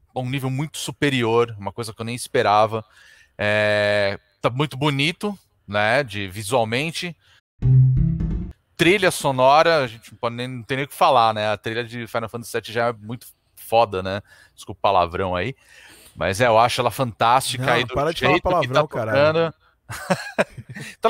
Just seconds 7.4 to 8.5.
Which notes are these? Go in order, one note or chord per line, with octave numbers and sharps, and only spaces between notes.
C3
E3
E3
F3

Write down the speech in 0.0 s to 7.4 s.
a um nível muito superior, uma coisa que eu nem esperava. É, tá muito bonito, né? De visualmente.